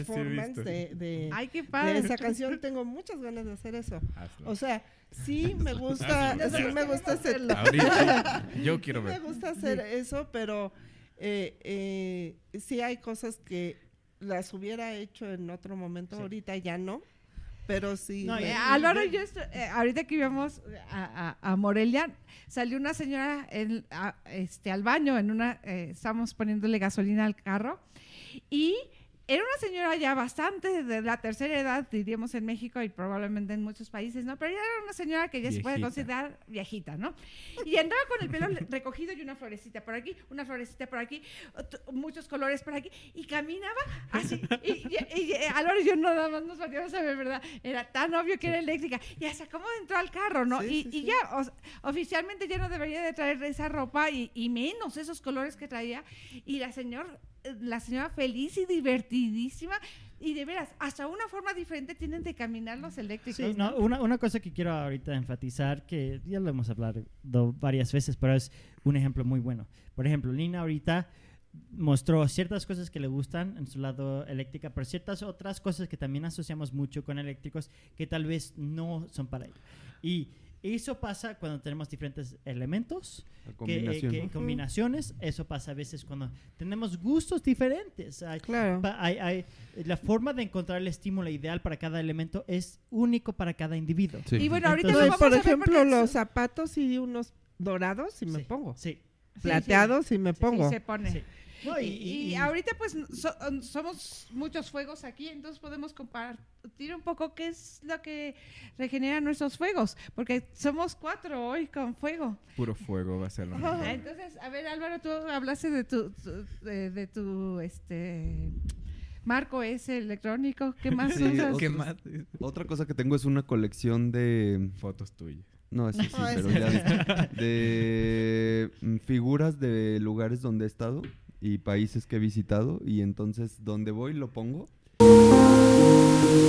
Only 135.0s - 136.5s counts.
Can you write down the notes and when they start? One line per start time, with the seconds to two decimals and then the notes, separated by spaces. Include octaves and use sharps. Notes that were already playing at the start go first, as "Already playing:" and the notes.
Already playing: D2 A2 A#4
135.31 C4
135.77 D#3
136.23 D#3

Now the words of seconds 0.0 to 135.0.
performance de, de- Ay, qué de padre. esa canción. Tengo muchas ganas de hacer eso. Hazlo. O sea, sí me gusta, Hazlo. sí me gusta hacerlo. Ahorita, yo quiero Sí me ver. gusta hacer eso, pero eh, eh, sí hay cosas que las hubiera hecho en otro momento, Sí. ahorita ya no, pero sí. No, Eh, Álvaro y yo, esto- eh, ahorita que íbamos a, a- a Morelia, salió una señora en- a- este, al baño, en una, eh, estábamos poniéndole gasolina al carro, y era una señora ya bastante de la tercera edad, diríamos en México y probablemente en muchos países, ¿no? Pero era una señora que ya se puede Viejita. considerar viejita, ¿no? Y andaba con el pelo recogido y una florecita por aquí, una florecita por aquí, muchos colores por aquí, y caminaba así. Y, y, y, eh, Álvaro y yo nada más nos volteamos a ver, ¿verdad? Era tan obvio que era eléctrica. Y hasta cómo entró al carro, ¿no? Sí, y, sí, y ya, o oficialmente ya no debería de traer esa ropa y, y menos esos colores que traía. Y la señora, la señora feliz y divertidísima. Y de veras, hasta una forma diferente tienen de caminar los eléctricos. Sí, no, ¿no? una, una cosa que quiero ahorita enfatizar, que ya lo hemos hablado varias veces, pero es un ejemplo muy bueno. Por ejemplo, Lina ahorita mostró ciertas cosas que le gustan en su lado eléctrica, pero ciertas otras cosas que también asociamos mucho con eléctricos que tal vez no son para ella. Y eso pasa cuando tenemos diferentes elementos, que, combinación. que- ¿no? combinaciones. Eso pasa a veces cuando tenemos gustos diferentes. Hay- Claro. Hay- hay- la forma de encontrar el estímulo ideal para cada elemento es único para cada individuo. Sí. Y bueno, ahorita Entonces, vamos por a ver ejemplo, los zapatos y unos dorados y me Sí, pongo. Sí. Sí, Plateados y me sí, pongo. sí se pone. No, y, y- y- y y- ahorita pues so- um, somos muchos fuegos aquí, entonces podemos compartir un poco qué es lo que regenera nuestros fuegos, porque somos cuatro hoy con fuego. Puro fuego va a ser lo. Ah, Entonces, a ver Álvaro, tú hablaste de tu, tu- de, de tu este marco ese electrónico, ¿qué más Sí, usas? ¿Qué más? Otra cosa que tengo es una colección de... Fotos tuyas. No, eso sí, pero ya viste. De mm, figuras de lugares donde he estado y países que he visitado. Y entonces, donde voy, lo pongo.